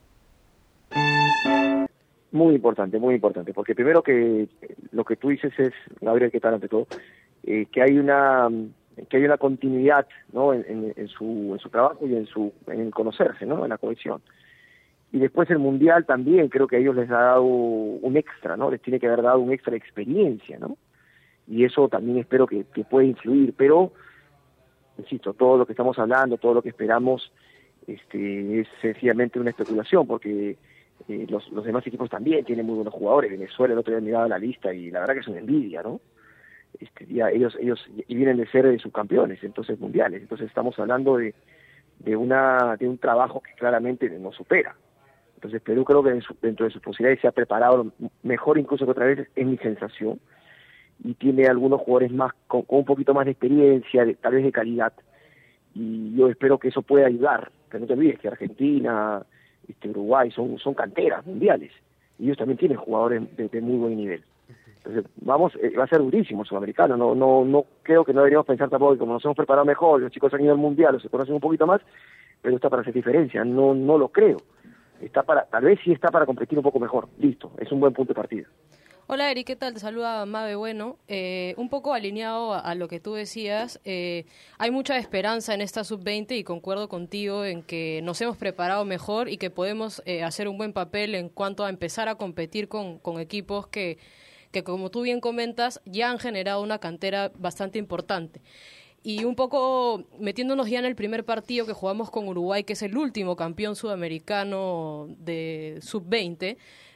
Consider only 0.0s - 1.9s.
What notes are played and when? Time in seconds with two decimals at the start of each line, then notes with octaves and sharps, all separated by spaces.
0.96 D3 A5
1.45 C#4 G4 E5